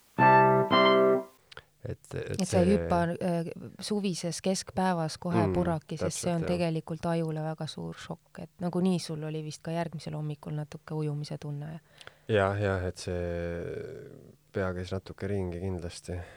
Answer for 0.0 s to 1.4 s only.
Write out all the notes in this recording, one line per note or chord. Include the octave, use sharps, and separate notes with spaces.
C2 C3 G3 A5
C2 C3 G3 C6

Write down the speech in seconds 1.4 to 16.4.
et, et, et sa ei hüppa äh, suvises keskpäevas kohe mm, puraki, sest see on jah. tegelikult ajule väga suur šokk, et nagunii sul oli vist ka järgmisel hommikul natuke ujumise tunne. jah, jah, et see pea käis natuke ringi kindlasti,